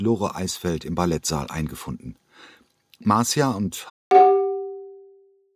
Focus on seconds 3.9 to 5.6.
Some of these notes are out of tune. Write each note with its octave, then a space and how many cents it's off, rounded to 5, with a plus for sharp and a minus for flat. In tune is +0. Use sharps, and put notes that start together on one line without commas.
G4 +0 F#5 +0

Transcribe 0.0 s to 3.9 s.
Lore Eisfeld im Ballettsaal eingefunden. Marcia und